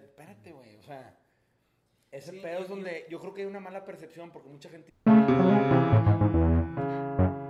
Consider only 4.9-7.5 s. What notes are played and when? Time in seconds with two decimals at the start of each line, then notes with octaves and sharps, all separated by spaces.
5.07 C#3 A3
5.28 C3
5.39 F#3
5.49 C#3 G#3
5.71 C3 E3
5.92 A2
6.06 G#2
6.21 G#2
6.34 E2
6.77 C#3
7.19 F#2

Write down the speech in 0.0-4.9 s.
Espérate, güey, o sea, ese Sí, pedo es donde yo creo que hay una mala percepción porque mucha gente